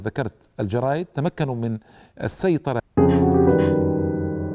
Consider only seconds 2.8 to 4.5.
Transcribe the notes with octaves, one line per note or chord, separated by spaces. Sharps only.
F2 C#3 F3 G#4
F#4
G4
F#2 D#3 G3 B4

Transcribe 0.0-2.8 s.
ذكرت الجرائد. تمكنوا من السيطرة